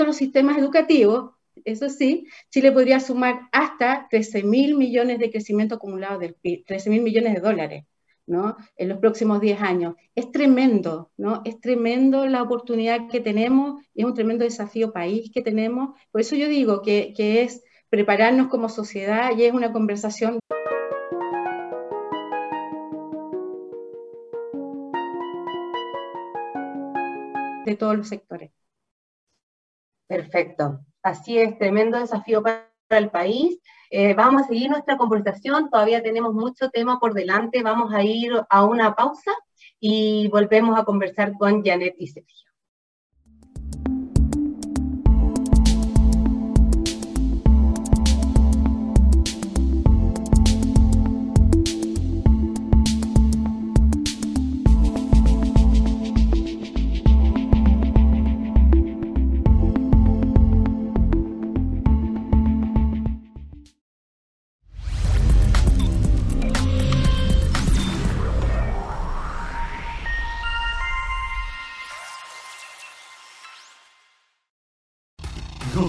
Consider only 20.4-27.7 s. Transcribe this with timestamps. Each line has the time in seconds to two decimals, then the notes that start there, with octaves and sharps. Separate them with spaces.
20.51 A#4 D#5
20.66 D#5
20.71 A#4 C#5
20.91 A#4 C#5
21.12 F4
21.21 A#5
21.31 F4 G#5
21.46 F#5
21.52 F4
21.59 F5
21.72 B4 D#5
21.91 G#4 A#5
22.12 D#4 B5
22.32 B4 G#5
22.52 D#4 A#5
22.72 D#4
22.92 D#4
23.12 D#4
23.33 F#4
23.53 A#4
23.73 A#4
23.93 A#4
24.13 A#4
24.33 A#4
24.54 C#4
24.73 C#4
24.93 F4 A#5
25.14 F4
25.20 B5
25.34 F4
25.47 B5
25.54 F4
25.74 A#4 B5
25.94 C#5 B5
26.14 F4 A#5
26.35 A#4 G#5
26.55 C#4 F#5
26.75 C#4
26.95 F4 G#5
27.15 G#4
27.35 C#4 G#5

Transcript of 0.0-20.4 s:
los sistemas educativos, eso sí, Chile podría sumar hasta 13 mil millones de crecimiento acumulado del PIB, 13 mil millones de dólares. en los próximos 10 años. Es tremendo, ¿no? Es tremendo la oportunidad que tenemos, es un tremendo desafío país que tenemos. Por eso yo digo que es prepararnos como sociedad y es una conversación